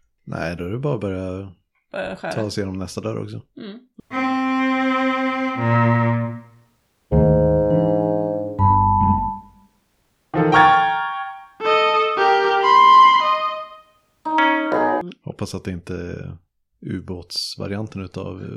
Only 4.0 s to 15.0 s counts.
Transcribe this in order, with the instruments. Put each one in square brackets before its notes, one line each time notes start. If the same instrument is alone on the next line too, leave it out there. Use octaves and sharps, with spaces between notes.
[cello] C4
A#2
[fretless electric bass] D2 D#3 A3 [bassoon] G#2
[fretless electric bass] E3 [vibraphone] D4
[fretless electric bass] G1 G2 [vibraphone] G3 A5 B5
[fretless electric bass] F#1 G#3
[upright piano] D#3 F3 A4
G5 A#5 C#6 F6 G#6 A6
[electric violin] A4 D#5
G4 A#4
B5 C6
D#5
[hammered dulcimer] D#4
[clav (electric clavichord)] C#4
[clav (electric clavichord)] B1 [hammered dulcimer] B3 G#4 A#4